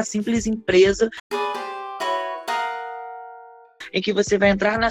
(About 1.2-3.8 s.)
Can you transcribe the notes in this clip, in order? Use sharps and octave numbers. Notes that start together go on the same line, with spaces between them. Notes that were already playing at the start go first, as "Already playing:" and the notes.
G#4 B4 D5
G4 C5
E4 F#4 B4 C#5
A#4 F5 F#5 D#6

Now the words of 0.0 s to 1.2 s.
simples empresa